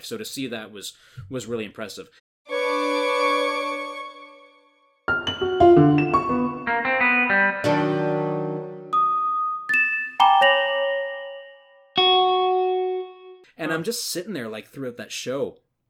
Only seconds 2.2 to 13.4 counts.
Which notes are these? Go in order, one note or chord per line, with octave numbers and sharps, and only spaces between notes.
D4 B4 C#5 C#6 D6
F6
F#7
F#4
F4
D3
E7
C#6
B3
A#3
C4
B3
G3
D#3 F#3 D4
D#6
A6 E7
G5 G#5 A#5 B5 D6 G7
C#5 A#6 F7 F#7
F#4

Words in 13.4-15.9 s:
And I'm just sitting there like throughout that show